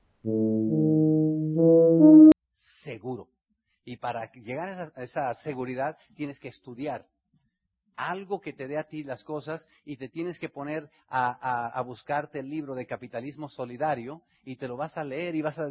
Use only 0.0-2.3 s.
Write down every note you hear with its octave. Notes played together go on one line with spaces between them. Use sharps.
A2
D#3
E3
D#4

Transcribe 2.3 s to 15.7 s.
seguro. Y para llegar a esa, esa seguridad tienes que estudiar, algo que te dé a ti las cosas y te tienes que poner a, a, buscarte el libro de capitalismo solidario y te lo vas a leer y vas a